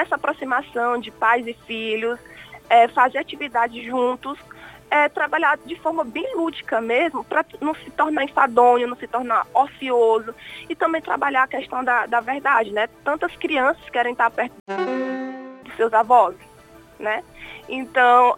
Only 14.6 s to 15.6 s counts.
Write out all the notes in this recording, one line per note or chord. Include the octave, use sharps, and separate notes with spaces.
G3
F#4
C4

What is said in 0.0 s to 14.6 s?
essa aproximação de pais e filhos, é, fazer atividades juntos, é, trabalhar de forma bem lúdica mesmo, para não se tornar enfadonho, não se tornar ocioso, e também trabalhar a questão da, da verdade, né? Tantas crianças querem estar perto